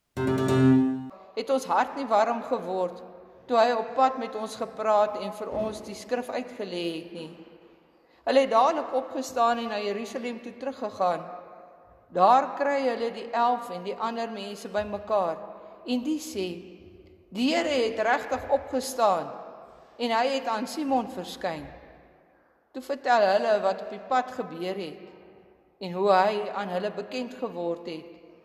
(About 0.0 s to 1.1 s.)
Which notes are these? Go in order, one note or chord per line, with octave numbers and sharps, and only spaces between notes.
C3
C3
C3
C3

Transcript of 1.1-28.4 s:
het ons hart nie warm geword toe hy op pad met ons gepraat en vir ons die skrif uitgelê het nie. Hulle het dadelik opgestaan en na Jerusalem toe teruggegaan. Daar kry hulle die 11 en die ander mense bymekaar en die sê: "Die Here het regtig opgestaan en hy het aan Simon verskyn." Toe vertel hulle wat op die pad gebeur het en hoe hy aan hulle bekend geword het